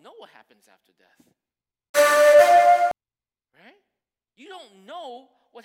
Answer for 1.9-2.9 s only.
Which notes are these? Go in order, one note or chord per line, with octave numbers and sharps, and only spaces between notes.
D5
F5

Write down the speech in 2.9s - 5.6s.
right? You don't know what